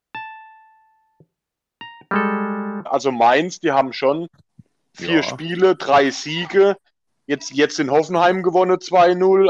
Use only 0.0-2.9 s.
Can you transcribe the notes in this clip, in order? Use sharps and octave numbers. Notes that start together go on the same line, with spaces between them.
A5
A#5
G3 G#3 A4